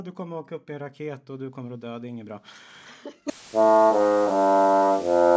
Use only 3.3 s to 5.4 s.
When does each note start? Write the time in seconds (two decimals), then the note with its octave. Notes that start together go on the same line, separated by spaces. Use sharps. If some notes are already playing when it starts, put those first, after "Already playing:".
3.55 A2
3.91 G#2
4.27 G2
5.00 F2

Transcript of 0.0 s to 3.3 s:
du kommer åka upp i en raket och du kommer att dö, det är inget bra.